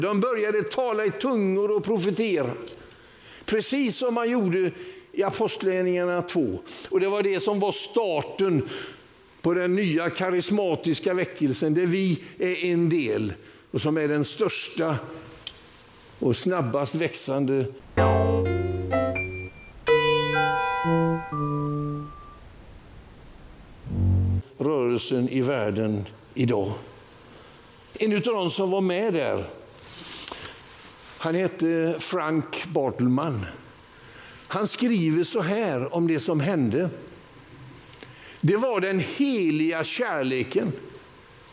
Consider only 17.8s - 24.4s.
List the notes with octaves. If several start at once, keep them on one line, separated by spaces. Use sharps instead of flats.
F#2 A3 G4 C5
F4
C4 E5
D7
D3 A#4 B4
G5 F6 G6
E3
D3 D6
F#1